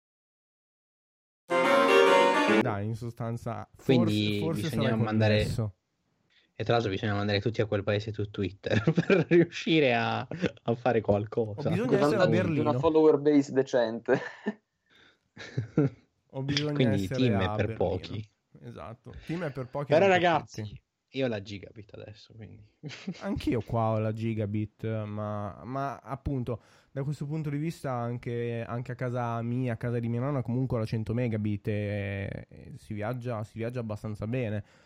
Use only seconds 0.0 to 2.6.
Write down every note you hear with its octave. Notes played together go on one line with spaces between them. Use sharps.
C3 F3 F4
D#3 A#3 C4 C#4
D#3 F4 G4 A#4 C#5 D5
F#3 A#3 C#4 D4 F4 B4
D4 D#4
A2 G#3